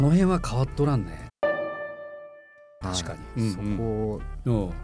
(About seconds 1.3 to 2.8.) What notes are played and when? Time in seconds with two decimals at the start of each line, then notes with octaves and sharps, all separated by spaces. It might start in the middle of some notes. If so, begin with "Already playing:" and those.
1.43 D5